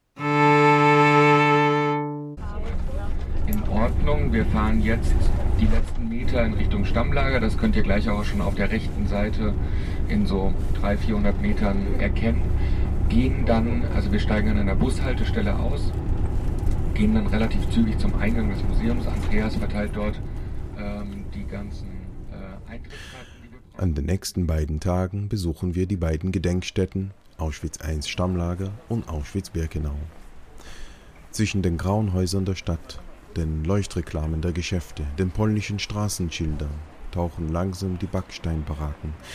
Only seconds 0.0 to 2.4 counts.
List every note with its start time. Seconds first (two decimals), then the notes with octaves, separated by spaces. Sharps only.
0.21 D3 A4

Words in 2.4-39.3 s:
Ordnung. Wir fahren jetzt die letzten Meter in Richtung Stammlager. Das könnt ihr gleich auch schon auf der rechten Seite in so 300, 400 Metern erkennen. Gehen dann, also wir steigen an einer Bushaltestelle aus, gehen dann relativ zügig zum Eingang des Museums. Andreas verteilt dort ähm, die ganzen äh, Eintrittskarten. An den nächsten beiden Tagen besuchen wir die beiden Gedenkstätten Auschwitz I Stammlager und Auschwitz-Birkenau. Zwischen den grauen Häusern der Stadt den Leuchtreklamen der Geschäfte, den polnischen Straßenschildern tauchen langsam die Backsteinbaracken,